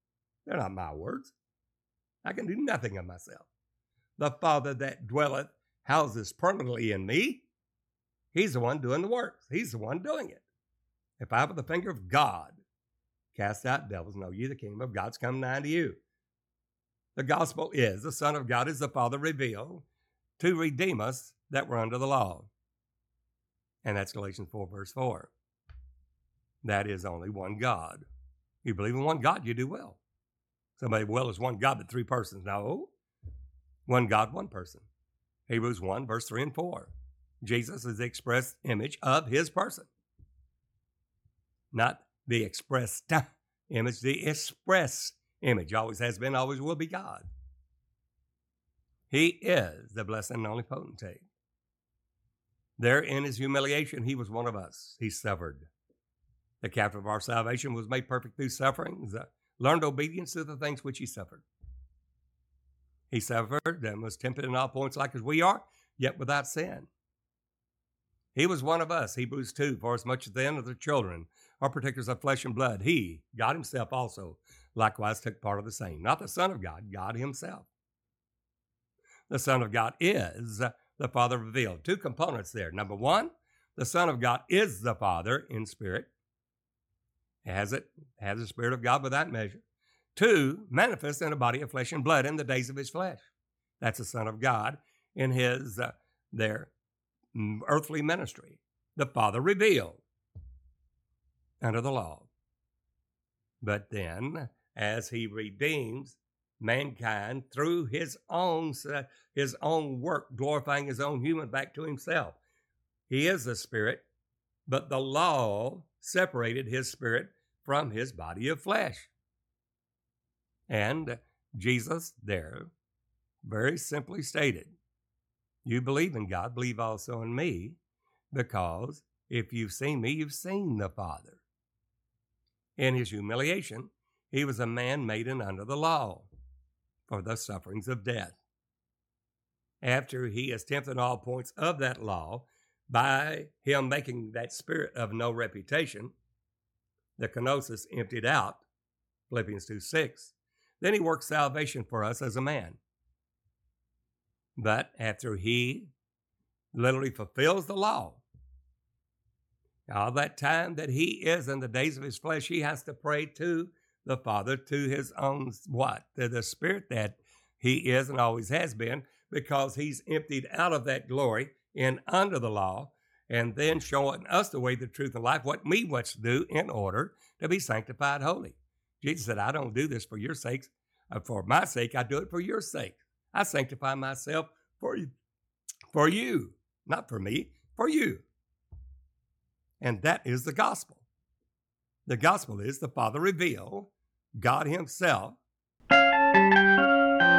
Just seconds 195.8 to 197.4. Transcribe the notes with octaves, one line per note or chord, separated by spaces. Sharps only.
C#4 F5
A5
G3 A5
A5
G5
C#4 F5
F3 G5